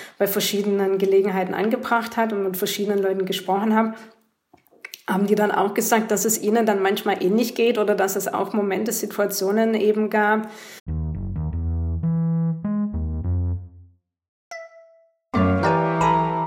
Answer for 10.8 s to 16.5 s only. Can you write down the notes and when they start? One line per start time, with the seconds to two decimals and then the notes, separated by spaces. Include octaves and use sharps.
10.88 D#2
11.15 F#1
11.36 D#2
11.53 E2
12.03 E3
12.64 G#3
12.93 D#2
13.24 F2
14.51 E5
15.34 F#2 A3 B3 C#5 F5 D6
15.63 E3 G4 A#4 B4 D5 G#5
16.01 B1 A4 G#5 A#5 B5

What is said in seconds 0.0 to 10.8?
bei verschiedenen Gelegenheiten angebracht hat und mit verschiedenen Leuten gesprochen habe, haben die dann auch gesagt, dass es ihnen dann manchmal ähnlich geht oder dass es auch Momente, Situationen eben gab,